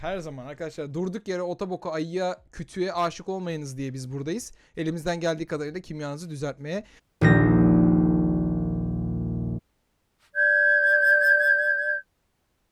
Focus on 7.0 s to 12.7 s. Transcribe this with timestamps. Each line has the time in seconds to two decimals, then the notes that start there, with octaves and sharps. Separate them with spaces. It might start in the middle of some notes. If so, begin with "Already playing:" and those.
7.21 D#1 A#1 A#6
10.36 D5 G6 G#6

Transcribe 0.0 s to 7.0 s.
Her zaman arkadaşlar durduk yere otoboku ayıya kütüğe aşık olmayınız diye biz buradayız. Elimizden geldiği kadarıyla kimyanızı düzeltmeye